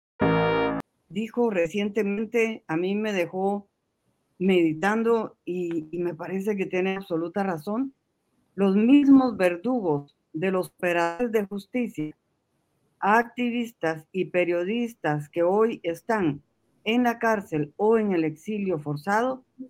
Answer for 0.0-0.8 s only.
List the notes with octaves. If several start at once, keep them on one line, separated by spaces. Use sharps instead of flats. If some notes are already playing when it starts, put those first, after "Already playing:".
A1 A#4